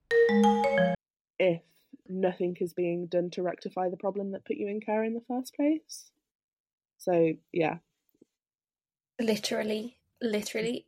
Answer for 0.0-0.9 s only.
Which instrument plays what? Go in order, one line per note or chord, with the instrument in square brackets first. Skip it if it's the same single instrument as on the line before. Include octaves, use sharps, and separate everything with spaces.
[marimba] A#4
G#3
G#5
C#5
F3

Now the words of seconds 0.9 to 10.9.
if nothing is being done to rectify the problem that put you in care in the first place? So yeah, Literally, literally.